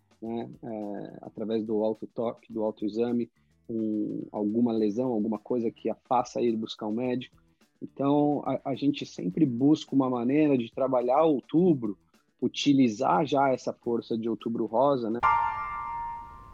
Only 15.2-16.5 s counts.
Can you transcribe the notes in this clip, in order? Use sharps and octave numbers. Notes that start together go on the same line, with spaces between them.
A5 A#5 C6 D6 F6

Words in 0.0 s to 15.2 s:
né, é, através do autotoque, do autoexame, um, alguma lesão, alguma coisa que a faça ir buscar um médico. Então, a, a gente sempre busca uma maneira de trabalhar outubro, utilizar já essa força de outubro rosa, né?